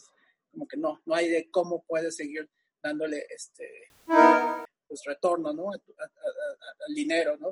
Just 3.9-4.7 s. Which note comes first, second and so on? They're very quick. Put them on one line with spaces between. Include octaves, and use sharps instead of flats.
E4 D#4 A#4 B3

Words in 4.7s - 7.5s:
pues retorno, ¿no? al dinero, ¿no?